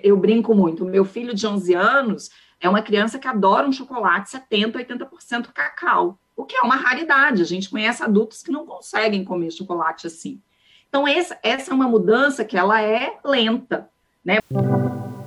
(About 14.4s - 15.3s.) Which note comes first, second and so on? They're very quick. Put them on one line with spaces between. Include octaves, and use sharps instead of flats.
C3 G3 A2 B3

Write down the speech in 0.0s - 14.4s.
Eu brinco muito, meu filho de 11 anos é uma criança que adora um chocolate 70%, 80% cacau, o que é uma raridade, a gente conhece adultos que não conseguem comer chocolate assim. Então, essa, essa é uma mudança que ela é lenta, né?